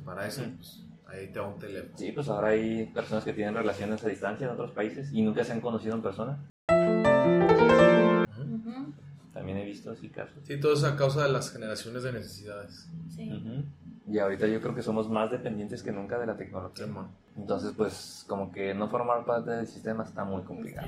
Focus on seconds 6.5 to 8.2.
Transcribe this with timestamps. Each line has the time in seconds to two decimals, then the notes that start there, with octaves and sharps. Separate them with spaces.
6.69 F3 E5
6.87 A3
7.05 C3 D5
7.24 F3
7.40 E3 G4
7.49 A4
7.59 A#3 A#4
7.69 C5
7.79 F3 D5
7.97 A3